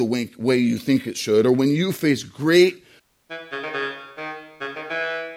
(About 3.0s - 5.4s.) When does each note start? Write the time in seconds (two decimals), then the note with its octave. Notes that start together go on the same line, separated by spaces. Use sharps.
3.30 E3
3.52 C#3
3.63 D#3
3.74 C#3
4.17 D#3
4.61 C#3
4.76 D#3
4.90 E3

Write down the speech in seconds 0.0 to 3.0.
way you think it should, or when you face great